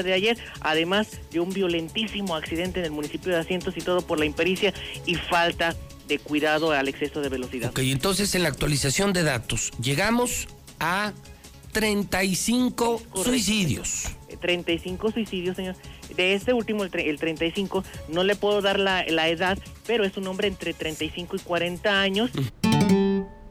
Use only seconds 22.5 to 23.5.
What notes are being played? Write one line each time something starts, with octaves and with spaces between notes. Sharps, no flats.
A3
D3
G#3
G3